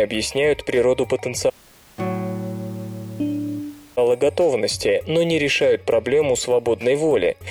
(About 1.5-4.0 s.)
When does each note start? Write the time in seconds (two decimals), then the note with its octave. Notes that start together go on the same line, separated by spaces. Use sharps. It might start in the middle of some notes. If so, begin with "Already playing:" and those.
1.98 A2 F#3
3.20 D4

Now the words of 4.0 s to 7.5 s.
готовности, но не решают проблему свободной воли.